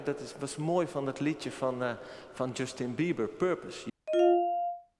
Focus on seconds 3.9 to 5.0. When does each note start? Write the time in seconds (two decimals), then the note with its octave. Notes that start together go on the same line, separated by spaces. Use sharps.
4.08 D#5
4.13 F4
4.19 F5